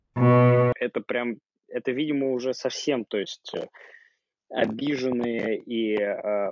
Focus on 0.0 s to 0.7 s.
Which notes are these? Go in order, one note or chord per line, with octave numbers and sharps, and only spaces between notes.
B2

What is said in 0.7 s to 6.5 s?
это прям, это, видимо, уже совсем, то есть обиженные и э,